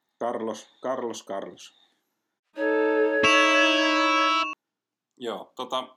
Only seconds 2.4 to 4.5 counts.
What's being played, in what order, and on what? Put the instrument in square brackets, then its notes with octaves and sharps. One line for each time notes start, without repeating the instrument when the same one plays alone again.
[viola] D#4 A4 [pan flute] C#5
[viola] D#4 [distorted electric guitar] E4 [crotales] C#6 E7 F7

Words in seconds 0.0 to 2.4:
Carlos, Carlos, Carlos.